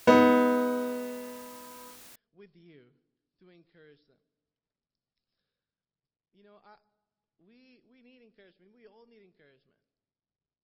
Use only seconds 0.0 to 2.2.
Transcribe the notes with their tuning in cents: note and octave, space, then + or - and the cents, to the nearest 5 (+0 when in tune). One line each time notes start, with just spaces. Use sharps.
G#3 +0 B3 +5 D#4 +25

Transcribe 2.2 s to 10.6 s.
with you to encourage them? You know, I, we, we need encouragement. We all need encouragement.